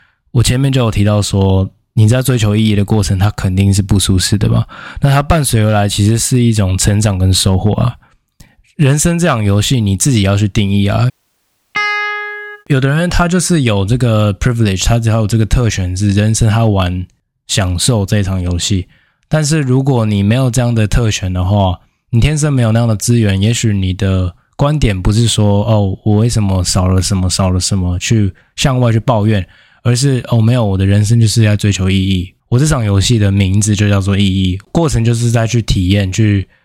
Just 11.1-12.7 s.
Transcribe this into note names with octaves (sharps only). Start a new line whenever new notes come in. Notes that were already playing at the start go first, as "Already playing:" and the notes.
G#4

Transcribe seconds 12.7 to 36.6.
有的人他就是有这个 privilege，他只要有这个特权，是人生他玩 享受这场游戏。但是如果你没有这样的特权的话，你天生没有那样的资源，也许你的观点不是说哦，我为什么少了什么，少了什么，去向外去抱怨，而是哦，没有，我的人生就是在追求意义。我这场游戏的名字就叫做意义，过程就是在去体验、去